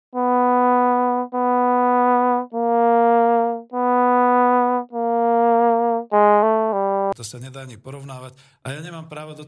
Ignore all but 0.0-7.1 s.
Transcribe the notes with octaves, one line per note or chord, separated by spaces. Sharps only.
B3
B3
A#3
B3
A#3
G#3
A3
G3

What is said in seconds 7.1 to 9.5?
to sa nedá ani porovnávať a ja nemám právo do